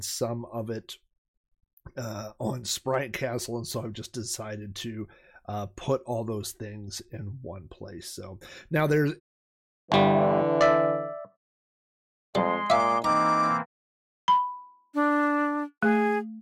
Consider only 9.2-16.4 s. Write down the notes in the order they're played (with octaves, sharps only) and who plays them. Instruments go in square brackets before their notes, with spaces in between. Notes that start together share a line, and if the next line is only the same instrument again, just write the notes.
[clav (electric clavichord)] G1 G3 [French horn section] D3 E3
[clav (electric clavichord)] D5 E5
[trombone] F2 [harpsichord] G3 [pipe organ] G#3 C6
[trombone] A#2 [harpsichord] E5 F5 [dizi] D6
[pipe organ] E3 A#3 C4 [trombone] D#4 [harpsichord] A#5 [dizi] D6
[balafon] B5
[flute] D4
[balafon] A3 [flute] G#4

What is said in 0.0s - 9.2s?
some of it uh, on Sprite Castle, and so I've just decided to uh, put all those things in one place. So now there's,